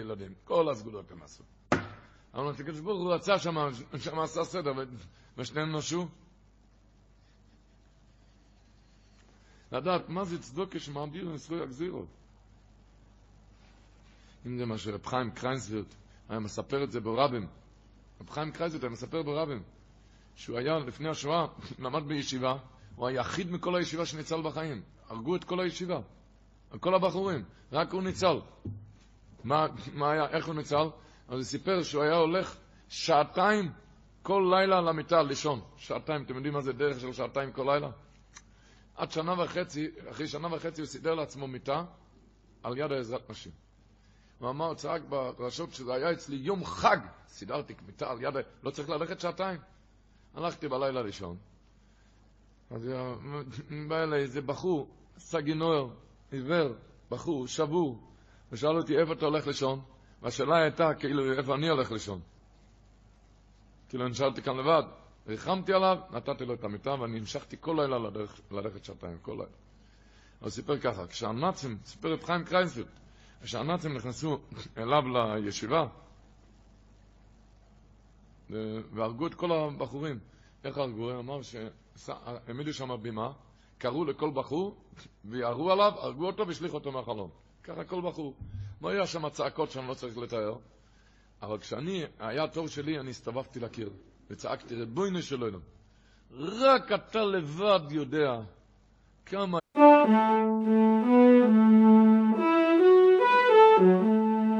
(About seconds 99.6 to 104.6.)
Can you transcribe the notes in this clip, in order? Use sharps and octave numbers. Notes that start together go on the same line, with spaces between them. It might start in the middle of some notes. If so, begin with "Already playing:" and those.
D4
A3
A3
B3
A3
E4
F#4
B4
A4
F#3
A3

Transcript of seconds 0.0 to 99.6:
ילדים. כל הסגולות הם עשו. אבל הקדוש ברוך הוא רצה שם, שם עשה סדר, ושניהם נשו. לדעת מה זה צדוקה שמעביר לזכוי הגזירות. אם זה מה שרב חיים קריינסווירט היה מספר את זה ברבים. רב חיים קריינסווירט היה מספר ברבים, שהוא היה לפני השואה, למד בישיבה, הוא היחיד מכל הישיבה שניצל בחיים. הרגו את כל הישיבה, כל הבחורים, רק הוא ניצל. מה, מה היה, איך הוא ניצל? אז הוא סיפר שהוא היה הולך שעתיים כל לילה למיטה לישון. שעתיים, אתם יודעים מה זה דרך של שעתיים כל לילה? עד שנה וחצי, אחרי שנה וחצי הוא סידר לעצמו מיטה על יד העזרת נשים. הוא אמר, צעק ברשות שזה היה אצלי יום חג, סידרתי מיטה על יד, לא צריך ללכת שעתיים. הלכתי בלילה לישון. אז בא אליי איזה בחור, סגינור, עיוור, בחור, שבור, ושאל אותי איפה אתה הולך לישון, והשאלה הייתה כאילו איפה אני הולך לישון. כאילו נשארתי כאן לבד, ריחמתי עליו, נתתי לו את המיטה ואני המשכתי כל לילה לדרך, ללכת שעתיים, כל לילה. הוא סיפר ככה, כשהנאצים, סיפר את חיים קרייזווירט, כשהנאצים נכנסו אליו לישיבה והרגו את כל הבחורים, איך הרגו? הוא אמר שהעמידו שם בימה, קראו לכל בחור וירו עליו, הרגו אותו והשליכו אותו מהחלון. ככה כל בחור. לא היה שם צעקות שאני לא צריך לתאר, אבל כשאני, היה תור שלי, אני הסתובבתי לקיר וצעקתי, ריבונו של עולם, רק אתה לבד יודע כמה